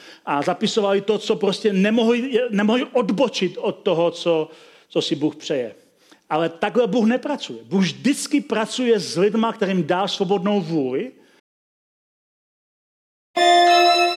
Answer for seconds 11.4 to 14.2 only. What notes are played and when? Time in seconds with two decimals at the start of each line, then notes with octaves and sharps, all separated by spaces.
13.37 F4 D#5 A6
13.69 E6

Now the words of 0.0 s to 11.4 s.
a zapisovali to, co prostě nemohli, nemohli odbočit od toho, co, co si Bůh přeje. Ale takhle Bůh nepracuje. Bůh vždycky pracuje s lidma, kterým dá svobodnou vůli